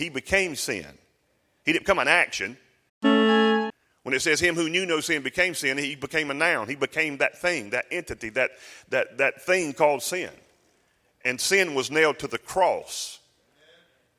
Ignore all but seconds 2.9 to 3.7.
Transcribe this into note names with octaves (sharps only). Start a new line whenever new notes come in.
A3 C#4
G#5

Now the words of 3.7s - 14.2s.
When it says him who knew no sin became sin, he became a noun. He became that thing, that entity, that, that, that thing called sin. And sin was nailed to the cross.